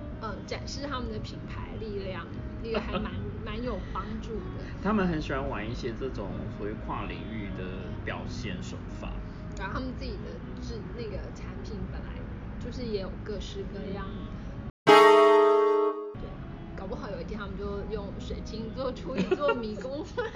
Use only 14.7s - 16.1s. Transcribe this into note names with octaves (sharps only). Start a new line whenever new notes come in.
A3 D#4 G#4